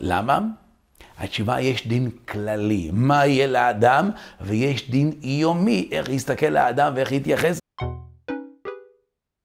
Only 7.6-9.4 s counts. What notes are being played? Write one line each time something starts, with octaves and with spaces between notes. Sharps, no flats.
E2 B2 F#5 C6
C#4 D#4 B4
G4 G#4 B4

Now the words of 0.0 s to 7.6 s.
למה? התשובה, יש דין כללי, מה יהיה לאדם, ויש דין יומי, איך יסתכל האדם ואיך יתייחס